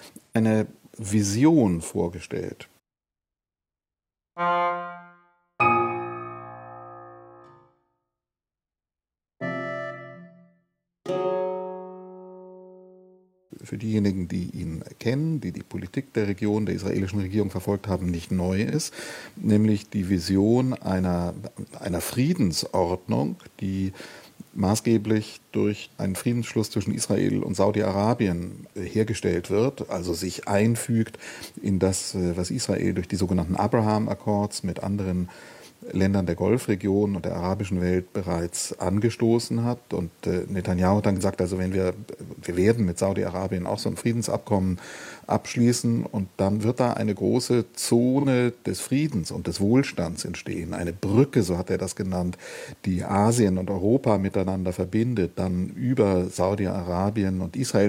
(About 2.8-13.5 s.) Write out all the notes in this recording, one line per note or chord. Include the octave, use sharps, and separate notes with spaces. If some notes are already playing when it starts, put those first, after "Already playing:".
F3
A#1 G#5 D#6 C#7 D#7
C3 F3 D5 E5
F#3 G#4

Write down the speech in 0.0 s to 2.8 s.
eine Vision vorgestellt.